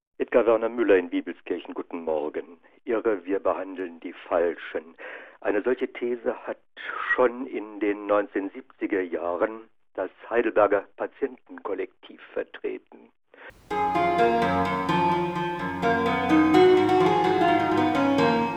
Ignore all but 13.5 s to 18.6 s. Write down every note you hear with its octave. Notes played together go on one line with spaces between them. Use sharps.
F#2 G#4
F3 F4
F#2 A#3
F#2
F#2
F3
F3
F3
F#2
F#2 A#3
F#2 B3
F#2 D#4
G#2 F#4
G#2
F#4
F3
G#4
G#2 F#4
F4
G#2
D#4
G#2
B3
G#2 C#4
F3 A#3